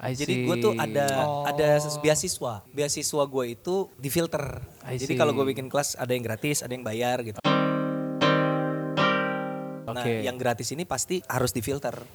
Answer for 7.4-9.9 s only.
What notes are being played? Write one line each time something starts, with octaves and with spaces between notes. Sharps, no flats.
D#3 G3 C4
D#3 G3 C4
G3 C4 G4 A#4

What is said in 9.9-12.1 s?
Nah, Oke. yang gratis ini pasti harus difilter